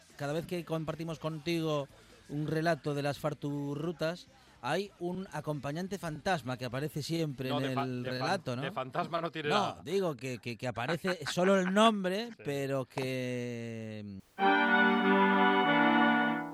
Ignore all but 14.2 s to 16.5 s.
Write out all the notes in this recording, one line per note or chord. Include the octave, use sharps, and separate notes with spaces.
G3 A#3 D4 G5
F#5
G3 B3 D4
F#5
E3 A#3 D4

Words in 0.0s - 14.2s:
cada vez que compartimos contigo un relato de las farturrutas, hay un acompañante fantasma que aparece siempre No, en el relato, ¿no? De fantasma no tiene No, nada. digo que, que, que aparece solo el nombre, pero que,